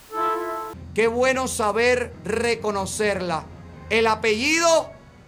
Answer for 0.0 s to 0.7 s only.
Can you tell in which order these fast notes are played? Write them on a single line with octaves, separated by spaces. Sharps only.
A4 E4 F4 E5